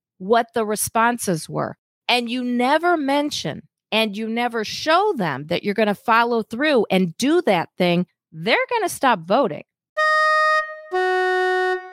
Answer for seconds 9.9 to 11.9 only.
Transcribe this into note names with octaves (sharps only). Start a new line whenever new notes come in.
D#5
F#4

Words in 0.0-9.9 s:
what the responses were and you never mention and you never show them that you're going to follow through and do that thing, they're going to stop voting.